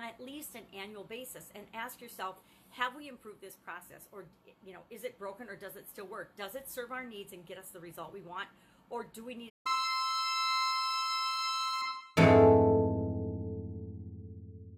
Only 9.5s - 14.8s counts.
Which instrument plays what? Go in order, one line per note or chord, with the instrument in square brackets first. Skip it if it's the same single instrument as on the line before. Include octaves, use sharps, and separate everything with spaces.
[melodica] C6 E6
[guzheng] F2 G#2 D3 E3 G#3 A3